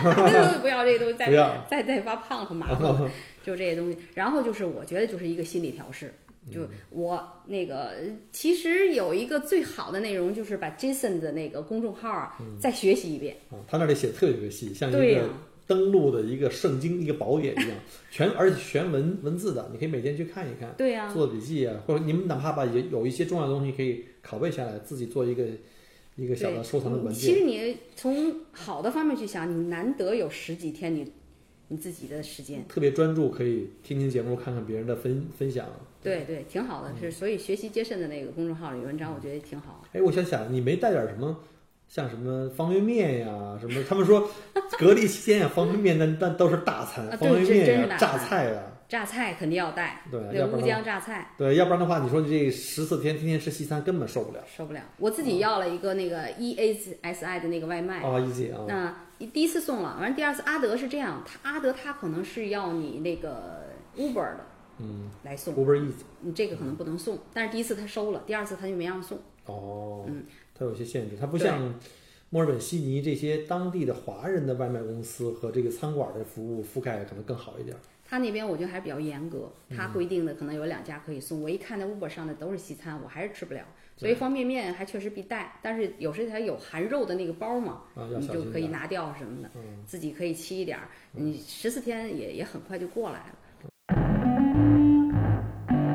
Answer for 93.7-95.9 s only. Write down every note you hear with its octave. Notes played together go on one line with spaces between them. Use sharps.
F#3
E1 E2 C#3 E3
G#3
B3
C#4
A1 A2 D4
A1 G#2
D3 B3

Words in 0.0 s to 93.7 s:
不要这东西，再再再发胖很麻烦。就这些东西。然后就是我觉得就是一个心理调试。就我那个 其实有一个最好的内容，就是把 Jason 的那个公众号啊再学习一遍。他那里写的特别特别细，像一个。登录的一个圣经，一个宝典一样，全而且全文文字的，你可以每天去看一看，对呀，做笔记啊，或者你们哪怕把有有一些重要的东西可以拷贝下来，自己做一个一个小的收藏的文件。其实你从好的方面去想，你难得有十几天你你自己的时间，特别专注，可以听听节目，看看别人的分分享。对对，挺好的，是所以学习接甚的那个公众号里文章，我觉得挺好。哎，我想想，你没带点什么？像什么方便面呀，什么他们说隔离期间呀，方便面那那都是大餐，方便面呀、榨菜呀，榨菜肯定要带，对，乌江榨菜，对，要不然的话，你说你这十四天天天吃西餐，根本受不了，受不了。我自己要了一个那个 E A S I 的那个外卖，啊，E Z 啊，那 第一次送了，完第二次阿德是这样，他阿德他可能是要你那个 Uber 的，嗯，来送 Uber E，你这个可能不能送，但是第一次他收了，第二次他就没让送，哦，嗯。它有些限制，它不像墨尔本、悉尼这些当地的华人的外卖公司和这个餐馆的服务覆盖可能更好一点。他那边我觉得还是比较严格，他规定的可能有两家可以送。我一看那 Uber 上的都是西餐，我还是吃不了。所以方便面还确实必带，但是有时它有含肉的那个包嘛，你就可以拿掉什么的，自己可以沏一点儿。你十四天也也很快就过来了。